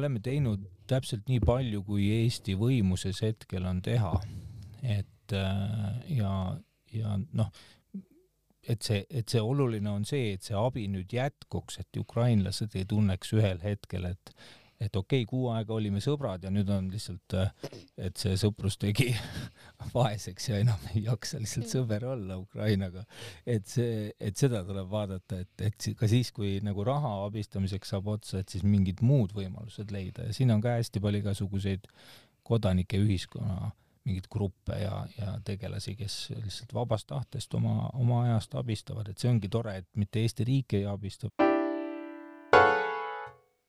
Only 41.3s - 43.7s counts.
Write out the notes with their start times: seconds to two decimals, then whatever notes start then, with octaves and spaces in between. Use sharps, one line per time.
41.39 D4 E4 G4 G5
42.53 G#4 A4 B4 C#5 F5 F#5